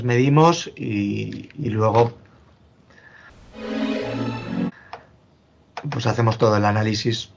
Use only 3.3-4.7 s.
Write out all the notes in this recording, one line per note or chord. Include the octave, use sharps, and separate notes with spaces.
A3 C4 C#4 G#4 B4 D#5
A#2 A5 E6
E3 F#3 A#3 C#4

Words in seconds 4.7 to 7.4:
pues hacemos todo el análisis.